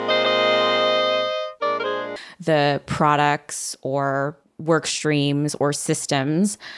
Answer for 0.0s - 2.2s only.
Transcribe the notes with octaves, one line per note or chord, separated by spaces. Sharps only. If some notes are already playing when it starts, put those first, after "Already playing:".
Already playing: A#2 G#3 C4
C5 D#5
C5 D#5
A#2 G#3 D4 A#4 D5
A#4
G#4 C5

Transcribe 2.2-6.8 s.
the products or work streams or systems